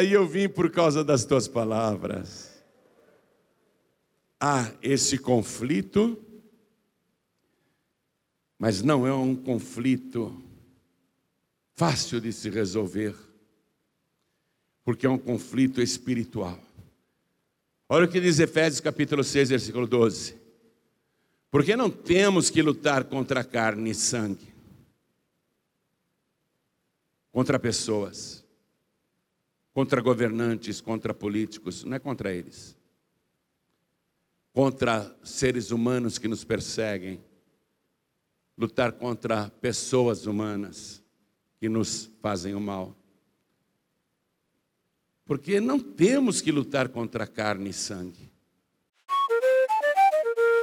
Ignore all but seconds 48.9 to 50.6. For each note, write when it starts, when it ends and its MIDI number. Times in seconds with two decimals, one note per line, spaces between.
49.10 49.25 85
49.29 49.39 70
49.41 49.65 72
49.69 49.80 81
49.82 49.94 74
49.96 50.08 79
50.12 50.24 75
50.24 50.32 70
50.36 50.59 70